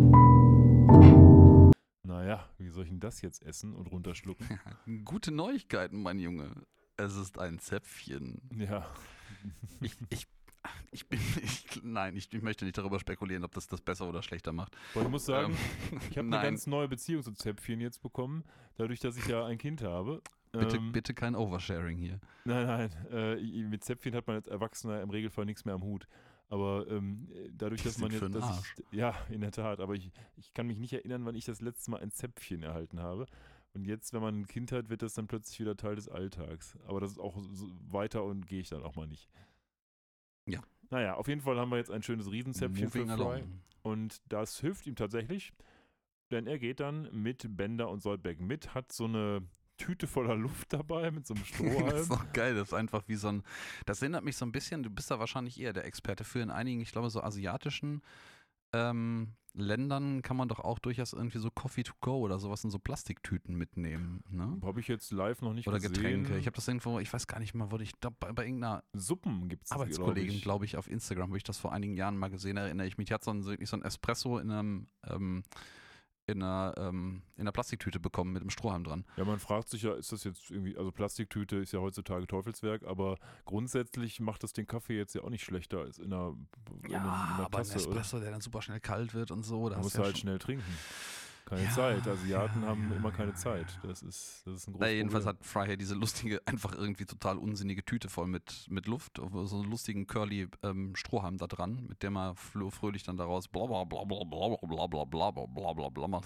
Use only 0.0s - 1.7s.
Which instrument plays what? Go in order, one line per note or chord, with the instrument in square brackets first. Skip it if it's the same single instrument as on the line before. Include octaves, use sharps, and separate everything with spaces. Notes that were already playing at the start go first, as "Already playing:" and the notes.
Already playing: [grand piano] E1 D#2 D3
B5
F#1 F2 C3 D#3 A5